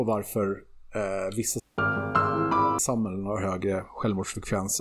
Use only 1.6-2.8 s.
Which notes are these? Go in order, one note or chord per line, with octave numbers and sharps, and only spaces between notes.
G#1 D6 F6
G#1
G#1 C6 E6
E3
G#1 B5 D6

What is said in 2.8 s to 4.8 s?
samhällen har högre självmordsfrekvens